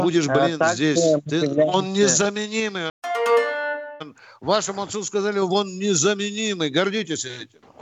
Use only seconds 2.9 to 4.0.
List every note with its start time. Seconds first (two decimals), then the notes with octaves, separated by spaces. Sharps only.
3.04 F4
3.15 A#3
3.26 A#3
3.37 D4